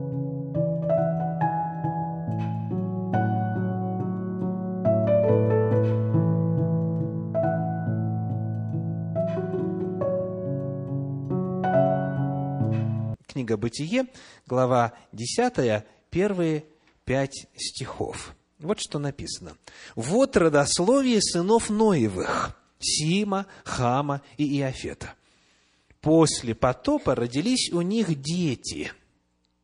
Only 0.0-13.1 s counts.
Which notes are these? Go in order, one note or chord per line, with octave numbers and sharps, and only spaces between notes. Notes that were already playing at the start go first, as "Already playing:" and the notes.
Already playing: C#3 E3 B4
C#3
E3 D5
D5
E5
E3 F#5
F#5
E3 G#5
E3 G#5
A2
F#3
A2 F#5
F#3
F#3
F#3
A2 E5
D5
A4
A2 B4
A4
A2 B4
E3
E3
E3
E5
E3 F#5
A2
A2
E3
F#3 E5
F#4
F#4
F#3 E4
F#4
F#3 C#5
C#3
C#3
F#3
F#5
C#3 E5
C#3
A2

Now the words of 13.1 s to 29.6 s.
Книга «Бытие», глава десятая, первые пять стихов. Вот что написано. «Вот родословие сынов Ноевых, Сима, Хама и Иофета. После потопа родились у них дети.